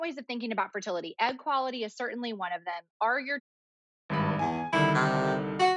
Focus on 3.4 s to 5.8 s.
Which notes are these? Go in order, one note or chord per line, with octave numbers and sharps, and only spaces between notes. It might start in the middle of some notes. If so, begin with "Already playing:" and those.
G#1 G2 B5
E2 G#5
C2 D3 D#3 E4
C3
F#4